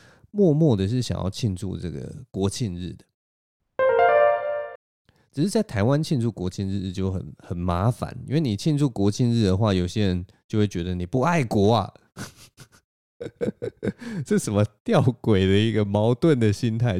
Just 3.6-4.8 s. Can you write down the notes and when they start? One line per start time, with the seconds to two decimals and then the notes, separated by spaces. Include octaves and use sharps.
3.79 C5
3.89 A#4
3.99 F5
4.09 D5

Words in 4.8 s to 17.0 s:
只是在台湾庆祝国庆日就很很麻烦，因为你庆祝国庆日的话，有些人就会觉得你不爱国啊，这什么吊诡的一个矛盾的心态？